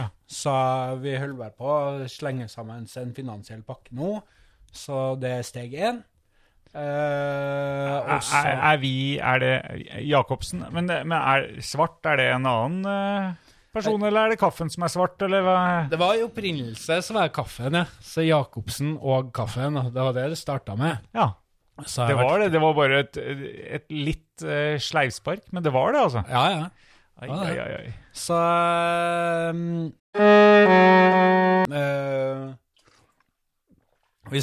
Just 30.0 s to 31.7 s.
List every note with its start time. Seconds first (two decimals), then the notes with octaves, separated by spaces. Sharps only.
30.18 G#3
30.68 F#3
31.19 F#3